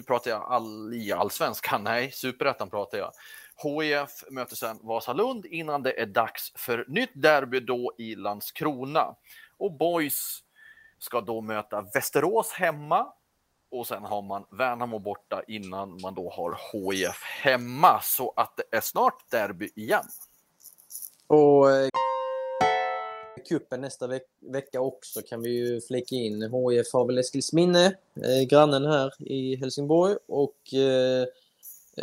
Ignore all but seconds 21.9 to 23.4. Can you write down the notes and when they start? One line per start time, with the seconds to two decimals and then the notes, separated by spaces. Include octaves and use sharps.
21.94 C5 A#5 C6
22.61 A4 E5 F#5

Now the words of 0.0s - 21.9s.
pratar jag all, i allsvenskan, nej, superettan pratar jag. HIF möter sen Vasalund innan det är dags för nytt derby då i Landskrona. Och Boys ska då möta Västerås hemma och sen har man Värnamo borta innan man då har HIF hemma. Så att det är snart derby igen. Och eh,